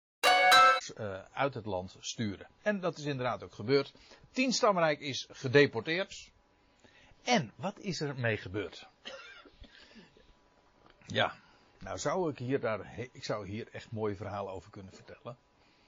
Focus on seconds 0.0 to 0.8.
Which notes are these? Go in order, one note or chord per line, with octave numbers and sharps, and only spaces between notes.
C#5 D5 F#5
C5 E6